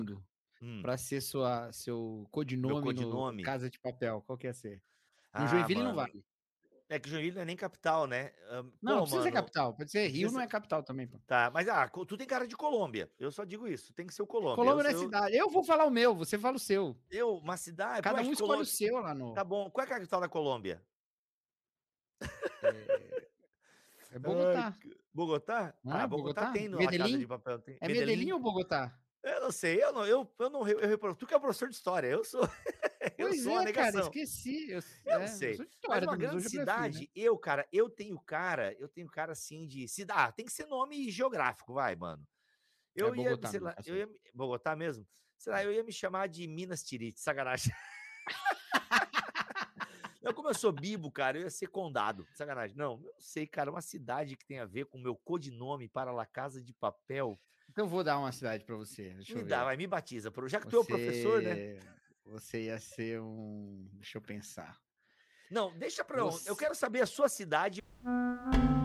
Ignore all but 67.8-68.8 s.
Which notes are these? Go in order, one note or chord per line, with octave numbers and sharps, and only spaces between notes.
B3
C4
D3 B3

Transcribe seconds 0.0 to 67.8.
mundo hum. para ser sua, seu codinome, codinome. Casa de Papel, qual que ia ser? No ah, Joinville mano. não vale. É que Joinville não é nem capital, né? não, não precisa mano, ser capital. Pode ser Rio, precisa... não é capital também. Pô. Tá, mas ah, tu tem cara de Colômbia. Eu só digo isso. Tem que ser o Colômbia. Colômbia não é cidade. Eu vou falar o meu, você fala o seu. Eu, uma cidade. Cada um escolhe Colômbia... o seu lá no. Tá bom. Qual é a capital da Colômbia? É, é Bogotá. Bogotá? Não ah, é Bogotá, Bogotá tem no Medellín? de Papel. Tem. É Medellín? Medellín ou Bogotá? Eu não sei, eu não, eu, eu não, eu, eu, tu que é professor de história, eu sou, eu pois sou é, a negação. cara, esqueci. Eu, eu não é, sei. Eu história, mas uma grande cidade, né? eu, cara, eu tenho cara, eu tenho cara assim de cidade, ah, tem que ser nome geográfico, vai, mano. Eu é ia, Bogotá, sei lá, eu ia, Bogotá mesmo? Sei lá, eu ia me chamar de Minas Tirith, sacanagem. Eu, como eu sou bibo, cara, eu ia ser condado. Sacanagem. Não, eu não sei, cara. Uma cidade que tem a ver com o meu codinome para La Casa de Papel. Então vou dar uma cidade para você. Deixa me dá, vai, me batiza. Já que você... tu é o professor, né? Você ia ser um. Deixa eu pensar. Não, deixa pra. Você... Eu quero saber a sua cidade.